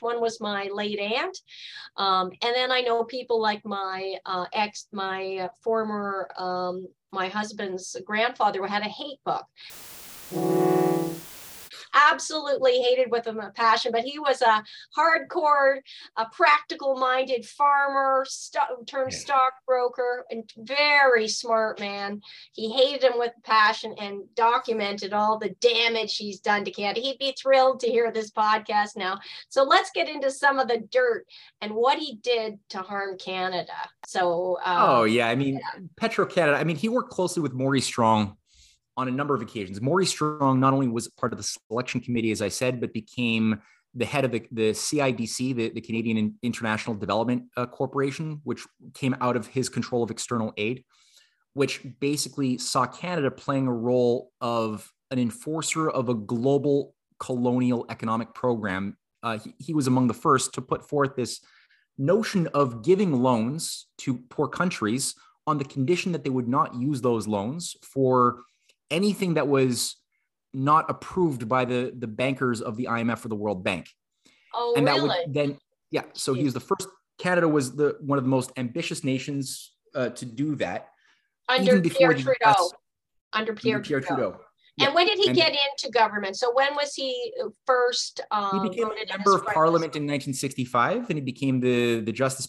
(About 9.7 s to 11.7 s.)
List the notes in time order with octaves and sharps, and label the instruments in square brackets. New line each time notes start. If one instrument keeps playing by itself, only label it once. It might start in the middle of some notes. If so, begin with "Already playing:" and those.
[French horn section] D3 E3 F#3 F#4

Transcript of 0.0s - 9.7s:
One was my late aunt, um, and then I know people like my uh, ex, my uh, former um, my husband's grandfather had a hate book.